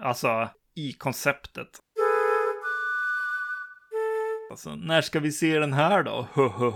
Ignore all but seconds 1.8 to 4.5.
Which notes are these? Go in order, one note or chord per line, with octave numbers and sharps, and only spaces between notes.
G#4 A4 B4
D6 F#6
A4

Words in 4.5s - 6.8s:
Alltså, när ska vi se den här då?